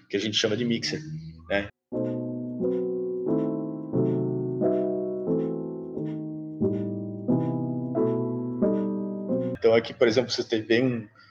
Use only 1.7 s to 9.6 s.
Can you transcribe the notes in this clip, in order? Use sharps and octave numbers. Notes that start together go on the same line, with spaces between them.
B2 A3 D#4 A4 C5
F#3 C4 F#4 B4
D#3 A3 C4 E4
C3 D#3 F#3 A3
G3 D#4 F#4 B4 E5
E3 A3 C4 F#4 A4
D#3 A3 D#4
A2 G3 D#4 G4
C3 E3 B3 D#4
B2 A3 E4 A4 E5
G3 D#4 A4 D#5
B2 F#3 C4 F#4 C5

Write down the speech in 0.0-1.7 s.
Que a gente chama de mixer. Né?